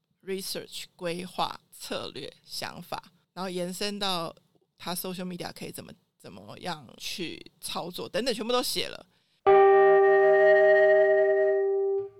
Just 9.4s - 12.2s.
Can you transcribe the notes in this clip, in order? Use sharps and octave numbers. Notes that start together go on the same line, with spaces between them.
G4 D#5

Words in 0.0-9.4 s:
research 规划策略想法，然后延伸到 他 social media 可以怎么怎么样去操作等等，全部都写了。